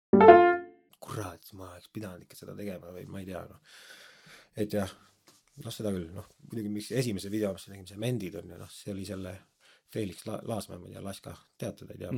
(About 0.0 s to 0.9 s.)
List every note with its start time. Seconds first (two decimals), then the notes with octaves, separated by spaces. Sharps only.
0.13 G3
0.21 A4
0.28 F4